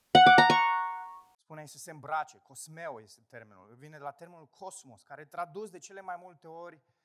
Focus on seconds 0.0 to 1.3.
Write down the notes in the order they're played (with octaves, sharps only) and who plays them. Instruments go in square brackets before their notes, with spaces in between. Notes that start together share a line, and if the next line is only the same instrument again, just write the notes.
[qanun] F#5
D6
A#5
C#6